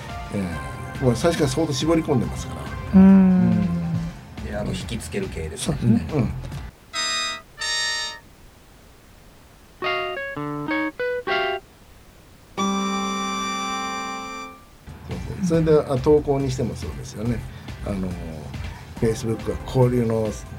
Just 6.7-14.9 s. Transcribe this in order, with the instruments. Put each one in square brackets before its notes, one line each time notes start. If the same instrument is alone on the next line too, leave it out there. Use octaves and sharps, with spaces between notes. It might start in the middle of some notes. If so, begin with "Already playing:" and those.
[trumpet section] A#3 D#4 E5 D#6
A4 D5 D#5 A#5
[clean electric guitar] F#4 D#5 F5
C#5
D3
D#4 C#5
B4
F#4 G4 B4 E5 F5
[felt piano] G3 [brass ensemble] A3 C4 [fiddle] D6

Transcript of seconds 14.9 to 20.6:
そう。それであ投稿にしてもそうですよね。あのフェイスブックは交流の